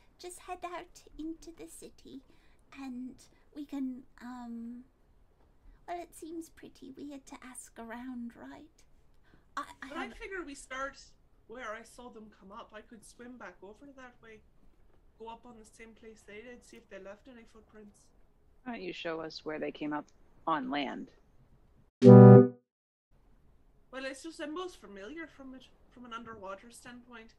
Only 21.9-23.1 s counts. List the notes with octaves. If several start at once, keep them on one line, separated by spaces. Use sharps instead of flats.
B2 G3 B3